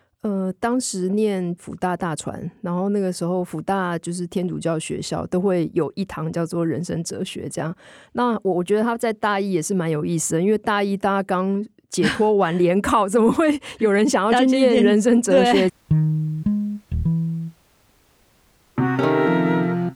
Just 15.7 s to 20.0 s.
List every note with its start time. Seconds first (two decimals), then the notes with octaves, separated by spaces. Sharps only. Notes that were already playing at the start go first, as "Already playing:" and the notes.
15.91 D#3
16.46 G#3
16.91 D#1
17.05 E3
18.78 C3 F#4 D#6
18.99 D#3 C#4 G4 A4 A#4 E5
19.27 F3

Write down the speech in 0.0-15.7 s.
呃，当时念辅大大传，然后那个时候辅大就是天主教学校，都会有一堂叫做人生哲学这样。那我我觉得他在大一也是蛮有意思的，因为大一大家刚。解脱完联考，怎么会有人想要去念人生哲学？